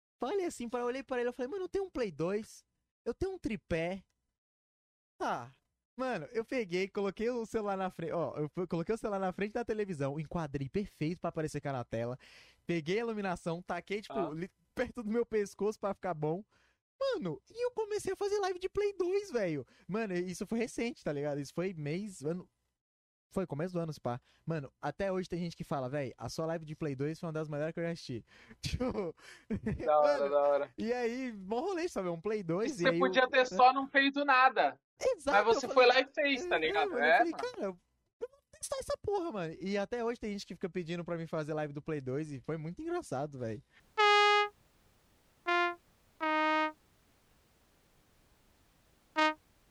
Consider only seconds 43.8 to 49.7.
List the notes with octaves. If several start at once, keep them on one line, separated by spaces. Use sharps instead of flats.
G#4
F4
D#4
D#4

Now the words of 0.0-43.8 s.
Falei assim, eu olhei pra ele, eu falei, mano, eu tenho um Play 2, eu tenho um tripé. Tá. Mano, eu peguei, coloquei o celular na frente, ó, eu coloquei o celular na frente da televisão, enquadrei perfeito pra aparecer cá na tela. Peguei a iluminação, taquei, tipo, Ah. perto do meu pescoço pra ficar bom. Mano, e eu comecei a fazer live de Play 2, velho. Mano, isso foi recente, tá ligado? Isso foi mês, ano. Foi começo do ano, se pá. Mano, até hoje tem gente que fala, velho, a sua live de Play 2 foi uma das melhores que eu já assisti. Tipo. Da hora, Mano, da hora. e aí, bom rolê, sabe? Um Play 2 e, Você podia eu... ter só não feito nada. Exato, Mas você eu foi falei- lá e fez, tá ligado? mano, É, eu falei, mano. cara, eu vou conquistar essa porra, mano. E até hoje tem gente que fica pedindo pra mim fazer live do Play 2 e foi muito engraçado, velho.